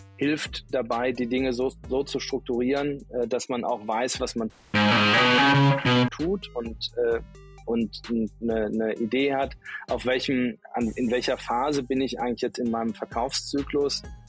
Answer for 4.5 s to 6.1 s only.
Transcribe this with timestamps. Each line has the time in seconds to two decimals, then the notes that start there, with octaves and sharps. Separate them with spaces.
4.75 G#2
4.91 A#2
4.96 G#2
5.13 A#2
5.17 B2
5.38 C#3
5.54 C#3
5.86 B2